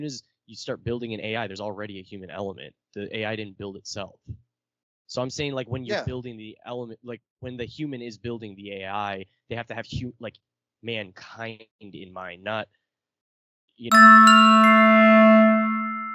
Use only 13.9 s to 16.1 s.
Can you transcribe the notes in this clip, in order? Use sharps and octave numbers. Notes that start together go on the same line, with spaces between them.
A3 E6 A6
F6 F7
C7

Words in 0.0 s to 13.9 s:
as you start building an AI, there's already a human element. The AI didn't build itself. So I'm saying like when you're Yeah. building the element, like when the human is building the AI, they have to have hu- like mankind in mind, not. You